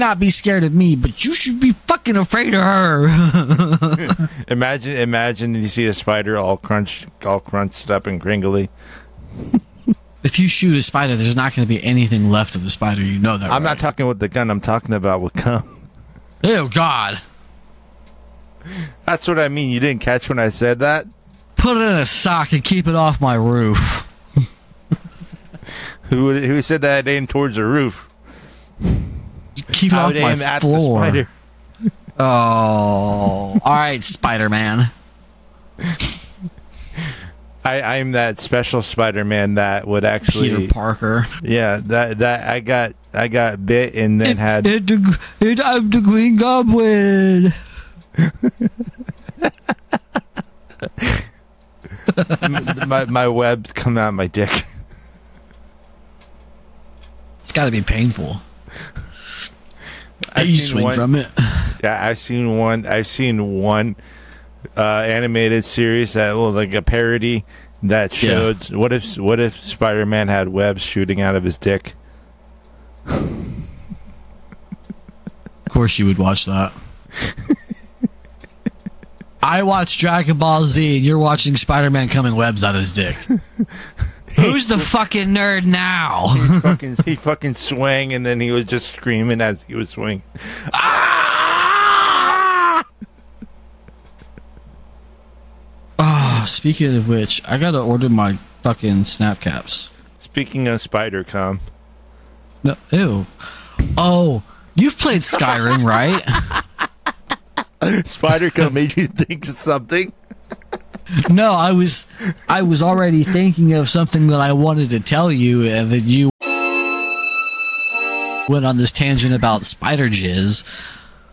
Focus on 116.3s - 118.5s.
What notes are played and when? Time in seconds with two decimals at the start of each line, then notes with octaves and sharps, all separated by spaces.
116.42 A#3 C#4 F4 A4 E6
117.92 A#3 D4 G4